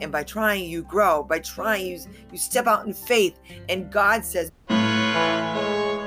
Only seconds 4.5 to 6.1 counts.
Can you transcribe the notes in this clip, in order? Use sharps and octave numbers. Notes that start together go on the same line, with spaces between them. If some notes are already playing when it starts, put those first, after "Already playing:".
A2 F4 B4 C#5
E3
G#3 C#5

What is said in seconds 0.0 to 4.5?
and by trying you grow. By trying you you step out in faith and God says